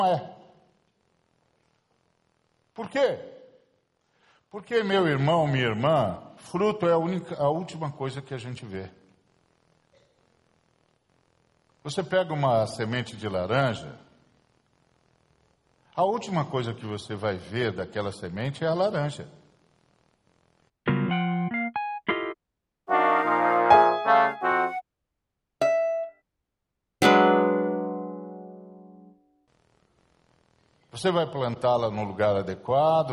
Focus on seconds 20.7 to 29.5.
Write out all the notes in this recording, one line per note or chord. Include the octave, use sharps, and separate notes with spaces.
C#3 F#3 G3 B3 F4 A#4
F3 F4 F#5 G5
A#3 F5
G#5
E4 F4 G4 A4 D#5
F#2 D4 D#4 F#4 A#4 F5
A#2 F3
G#4 E5 G#5
C#3 G3 A3 F5
F2 C4 F#4 F#5
E5
F#3 G#3 D4 B4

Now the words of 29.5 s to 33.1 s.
Você vai plantá-la no lugar adequado,